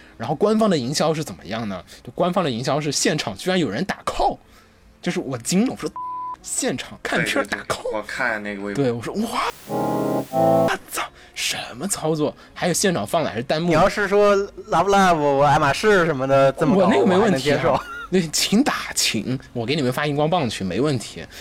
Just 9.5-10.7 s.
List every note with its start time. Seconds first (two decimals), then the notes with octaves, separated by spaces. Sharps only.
9.67 E2 C3 D#3 G#3 C#4
10.32 A2 E3 A3 C4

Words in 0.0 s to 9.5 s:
然后官方的营销是怎么样呢？就官方的营销是现场居然有人打 call，就是我惊了，我说 现场看片打 call，我看那个微博，对我说我